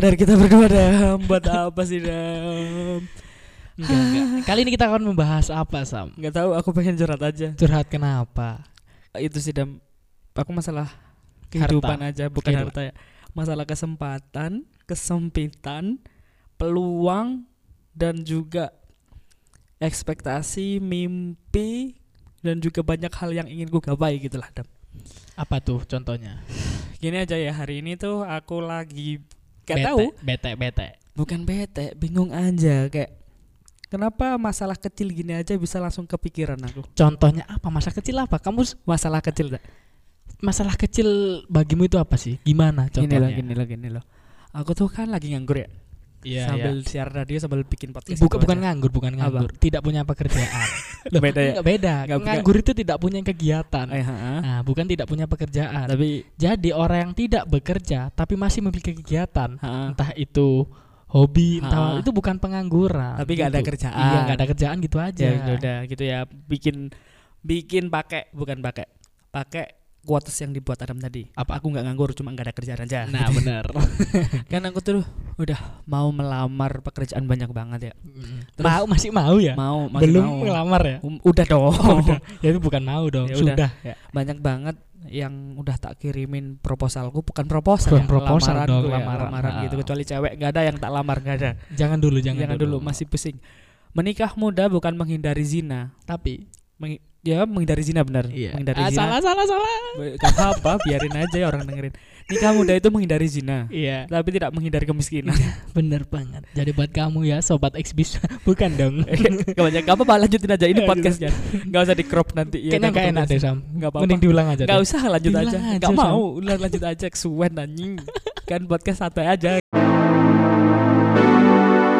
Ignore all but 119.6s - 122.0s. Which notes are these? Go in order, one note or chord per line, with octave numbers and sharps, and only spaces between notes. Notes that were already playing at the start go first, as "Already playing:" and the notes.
A2 E3 A3 C4 D#4
G3 B3 D4 F#4 A4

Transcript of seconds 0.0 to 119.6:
dari kita berdua Dam Buat apa sih Dam Enggak, enggak. Kali ini kita akan membahas apa, Sam? Nggak tahu aku pengen curhat aja Curhat kenapa? Itu sih Dam Aku masalah kehidupan aja Bukan Kehidupan. harta ya Masalah kesempatan Kesempitan Peluang Dan juga Ekspektasi Mimpi Dan juga banyak hal yang ingin ku gapai gitu lah Dam Apa tuh contohnya? Gini aja ya hari ini tuh aku lagi Gak Bete, tahu Bete, bete. Bukan bete Bingung aja Kayak Kenapa masalah kecil gini aja bisa langsung kepikiran aku Contohnya apa? Masa kecil apa? Kamu Masalah kecil tak? Masalah kecil bagimu itu apa sih? Gimana Gini contohnya? loh, gini loh, gini loh Aku tuh kan lagi nganggur ya Iya, Sambil iya. siar radio sambil bikin podcast Bukan itu bukan aja. nganggur, bukan Apa? nganggur. Tidak punya pekerjaan. Loh, Beda ya? beda. Enggak, nganggur itu tidak punya kegiatan. Eh. Nah, bukan tidak punya pekerjaan. Tapi Jadi orang yang tidak bekerja tapi masih memiliki kegiatan, ha-ha. entah itu hobi, Ha. entah itu bukan pengangguran. Tapi nggak ada gitu. kerjaan. Iya, nggak ada kerjaan gitu aja. ya udah gitu ya bikin bikin pakai bukan pakai pakai quotes yang dibuat Adam tadi. Apa? Aku nggak nganggur cuma nggak ada kerjaan aja. Nah, benar. kan aku tuh udah mau melamar pekerjaan banyak banget ya. Terus- mau masih mau ya? Mau masih Belum mau. melamar ya? Um, udah dong. Oh, udah. Ya itu bukan mau dong, Ya udah. sudah. Ya. banyak banget yang udah tak kirimin proposalku bukan proposal Bukan ya, proposal lamaran, dong, ya, lamaran. lamaran Ah. gitu kecuali cewek nggak ada yang tak lamar nggak ada Jangan dulu, jangan, jangan, dulu. masih pusing menikah muda bukan menghindari zina Tapi ya menghindari zina benar iya. menghindari Ah, zina salah, salah, salah. Gak apa-apa biarin aja ya orang dengerin nikah muda itu menghindari zina Iya, tapi tidak menghindari kemiskinan bener banget. Jadi buat kamu ya sobat Xbis bukan dong. Gak banyak gak apa-apa lanjutin aja ini Aduh. podcastnya Gak usah di crop nanti Kayaknya Iya, udah, gak enak deh Sam. Nggak apa-apa. Mending diulang aja. Gak usah lanjut aja aja, Gak mau Udah lanjut aja kesuwen anjing Kan podcast santai aja